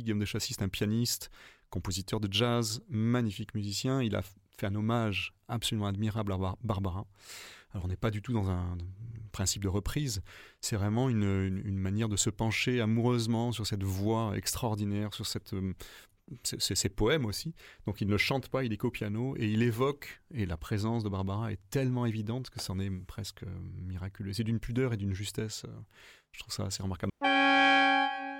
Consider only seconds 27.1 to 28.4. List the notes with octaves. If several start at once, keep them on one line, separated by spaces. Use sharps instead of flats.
C#4 G5 G#5